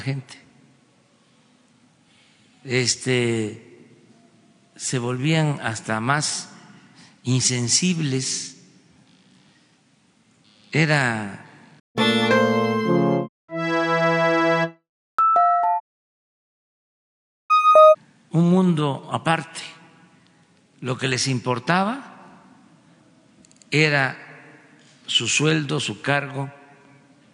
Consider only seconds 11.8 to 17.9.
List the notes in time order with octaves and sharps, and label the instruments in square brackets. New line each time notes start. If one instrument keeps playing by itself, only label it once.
[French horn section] A#2 A#3 [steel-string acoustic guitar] A3 [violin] D4 A6
[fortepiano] C5 [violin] C6
[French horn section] C#3 F3
[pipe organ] E3 E4 E5
[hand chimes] E6
F5
A5
[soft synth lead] D#6
[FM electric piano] D#5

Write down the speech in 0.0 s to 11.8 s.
gente. Este se volvían hasta más insensibles. Era